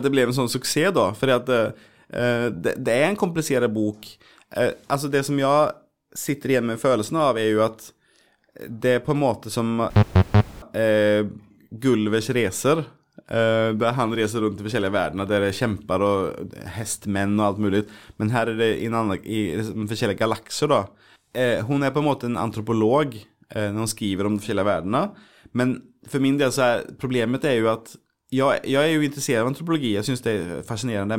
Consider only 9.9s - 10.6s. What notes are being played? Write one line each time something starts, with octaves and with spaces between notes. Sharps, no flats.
G#2
F#2
G#2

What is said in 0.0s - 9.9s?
at det ble en sånn suksess, da. For at, eh, det, det, er en komplisert bok. Eh, altså, det som jeg sitter igjen med følelsen av, er jo at det er på en måte som